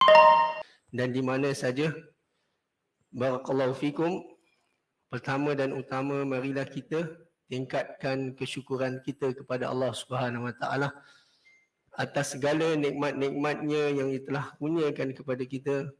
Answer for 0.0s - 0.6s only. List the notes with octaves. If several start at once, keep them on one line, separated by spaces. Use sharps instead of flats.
C6
D#5
A#5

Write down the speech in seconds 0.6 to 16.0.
dan di mana saja barakallahu fikum pertama dan utama marilah kita tingkatkan kesyukuran kita kepada Allah Subhanahu Wa Ta'ala atas segala nikmat-nikmatnya yang telah kurniakan kepada kita